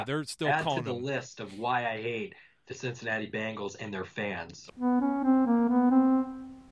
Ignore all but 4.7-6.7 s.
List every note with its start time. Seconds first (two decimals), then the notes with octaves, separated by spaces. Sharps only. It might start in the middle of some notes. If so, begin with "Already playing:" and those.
4.79 B3
5.01 C#4
5.24 C4
5.47 A#3
5.69 B3
5.91 C4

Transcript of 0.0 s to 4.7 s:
They're still Add calling to the them. list of why I hate the Cincinnati Bengals and their fans.